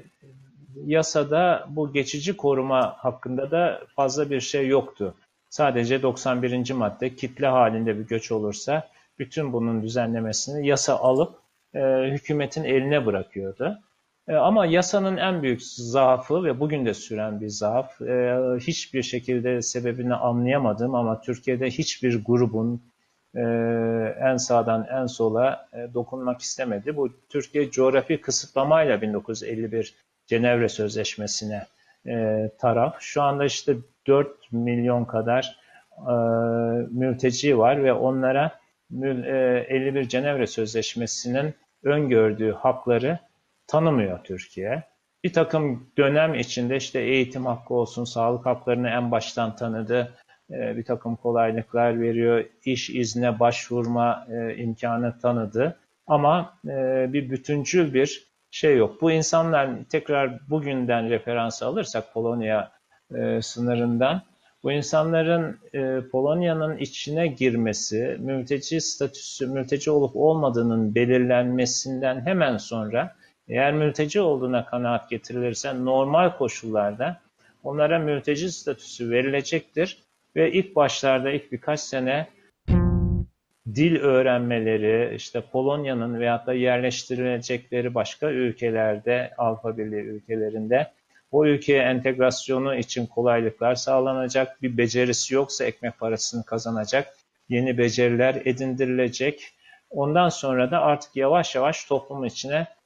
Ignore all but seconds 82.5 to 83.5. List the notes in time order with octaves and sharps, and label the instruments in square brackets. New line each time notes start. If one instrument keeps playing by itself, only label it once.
[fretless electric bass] D1 B1 F#2 F3